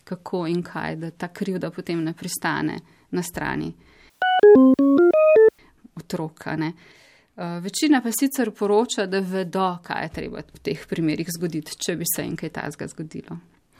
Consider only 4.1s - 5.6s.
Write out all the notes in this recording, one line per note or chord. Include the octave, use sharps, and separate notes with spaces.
F#5
G#4
C4
C#4
F4
D#5
A4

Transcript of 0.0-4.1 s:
kako in kaj, da ta krivda potem ne pristane na strani